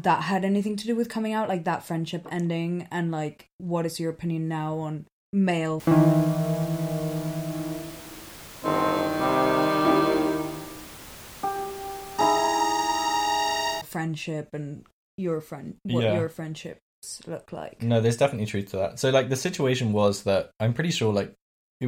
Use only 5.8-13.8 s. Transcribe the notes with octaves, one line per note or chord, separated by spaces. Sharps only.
D#3 E3
G1 D#3 C4
C3 G3
D#2 E4 G4
G4
D#4 E4 G#4 A#5